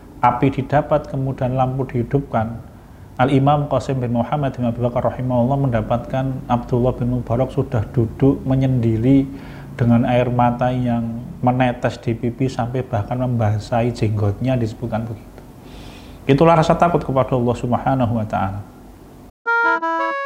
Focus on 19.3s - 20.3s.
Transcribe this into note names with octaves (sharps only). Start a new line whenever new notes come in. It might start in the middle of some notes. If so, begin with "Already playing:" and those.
A#4
E4
E4
C#5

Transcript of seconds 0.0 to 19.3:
api didapat kemudian lampu dihidupkan, Al-Imam Qasim bin Muhammad bin Abu Bakar rahimahullah mendapatkan Abdullah bin Mubarak sudah duduk menyendiri dengan air mata yang menetes di pipi sampai bahkan membasahi jenggotnya disebutkan begitu. Itulah rasa takut kepada Allah Subhanahu wa taala.